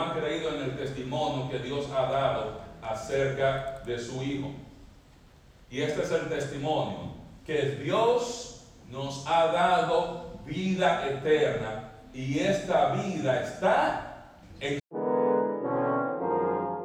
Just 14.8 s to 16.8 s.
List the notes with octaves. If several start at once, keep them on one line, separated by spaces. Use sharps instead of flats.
D3 E3 G#3 B3 G#4 A#4
E2 B2 D3 C4 C#4
G#1 F#2 F3 G#4 A#4